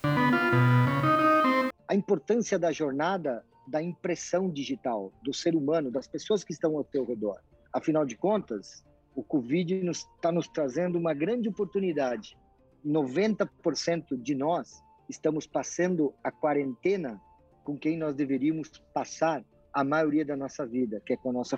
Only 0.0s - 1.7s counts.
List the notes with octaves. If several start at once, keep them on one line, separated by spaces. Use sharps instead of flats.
D3
B3
F4
B2
C#3
D#4
D#4
C4